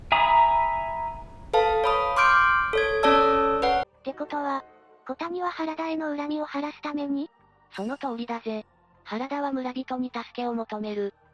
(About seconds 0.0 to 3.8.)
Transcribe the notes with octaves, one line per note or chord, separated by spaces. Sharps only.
E5 G#5 A#5 B5 D#6
A4 B4 F5 A5
C#5 B5 D#6
C6 D6 F6 G6 D7
A4 C#5 G#6
C#4 A4 C#5 D5 A5 E6
B4 C#5 F#5